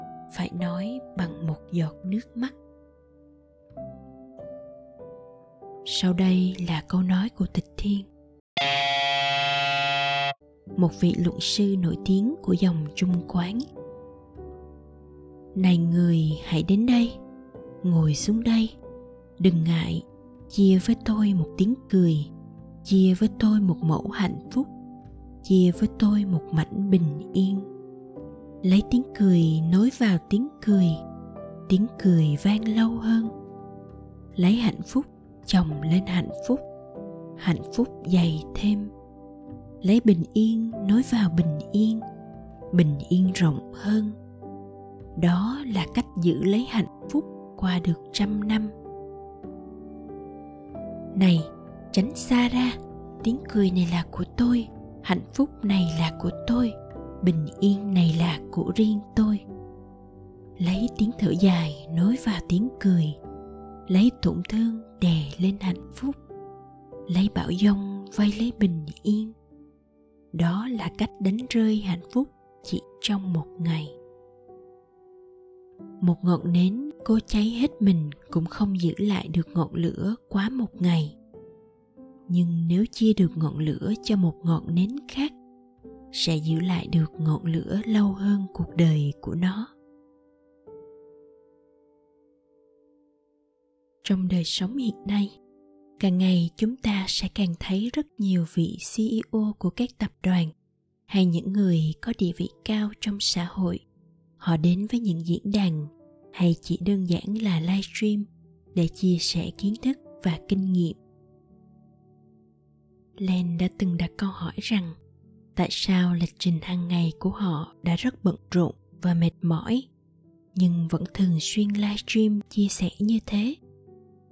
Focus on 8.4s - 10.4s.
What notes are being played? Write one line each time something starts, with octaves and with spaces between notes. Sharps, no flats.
C#5 F5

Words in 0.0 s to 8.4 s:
phải nói bằng một giọt nước mắt. Sau đây là câu nói của tịch thiên,